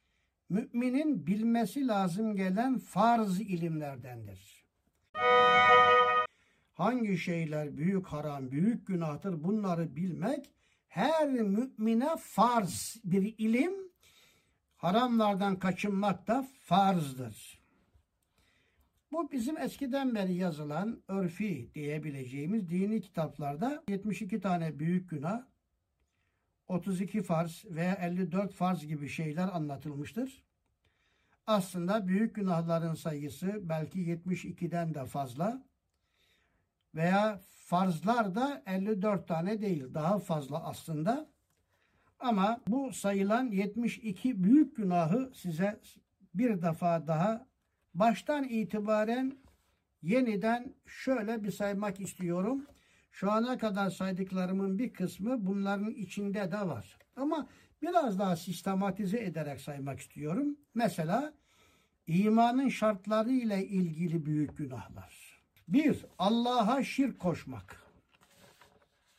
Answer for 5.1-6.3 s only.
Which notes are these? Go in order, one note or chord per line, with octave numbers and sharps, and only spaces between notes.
B4 D#5 F#5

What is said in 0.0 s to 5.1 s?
müminin bilmesi lazım gelen farz ilimlerdendir.